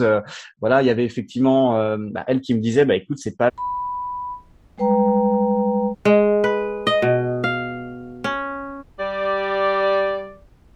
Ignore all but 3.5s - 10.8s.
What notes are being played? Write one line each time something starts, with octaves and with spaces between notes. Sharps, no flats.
B5
G3 G#3 B4 G5 A#5
G#3
B4
D#5
B2
F5
C#4
G3 D5